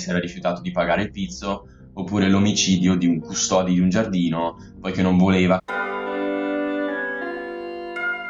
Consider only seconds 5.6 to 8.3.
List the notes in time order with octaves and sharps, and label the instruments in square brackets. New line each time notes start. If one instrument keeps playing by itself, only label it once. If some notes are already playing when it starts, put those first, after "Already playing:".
[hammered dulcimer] G3 B3 F5 [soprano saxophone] A4
[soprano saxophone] D4
C#4
F4
[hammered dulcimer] F5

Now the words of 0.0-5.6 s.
si era rifiutato di pagare il pizzo, oppure l'omicidio di un custode di un giardino, poiché non voleva